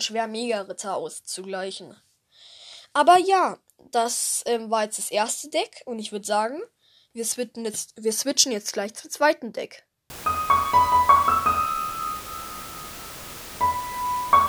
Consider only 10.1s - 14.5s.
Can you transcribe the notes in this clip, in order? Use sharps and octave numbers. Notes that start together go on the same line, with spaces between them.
D#6
C#6
B5
B5
C#6
E6
D#6
B5
C#6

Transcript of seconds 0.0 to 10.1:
schwer, Mega-Ritter auszugleichen. Aber ja, das ähm, war jetzt das erste Deck und ich würde sagen, wir switchen, jetzt, wir switchen jetzt gleich zum zweiten Deck.